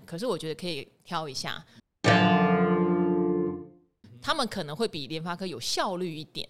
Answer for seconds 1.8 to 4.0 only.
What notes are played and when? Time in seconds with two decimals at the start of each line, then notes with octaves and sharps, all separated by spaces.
2.04 F#2 D3 F3